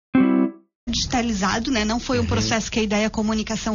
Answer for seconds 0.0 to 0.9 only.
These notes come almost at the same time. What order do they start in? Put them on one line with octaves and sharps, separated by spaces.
C4 F#4 G3 E4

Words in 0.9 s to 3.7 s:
digitalizado, né? Não foi Uhum. um processo que a Ideia Comunicação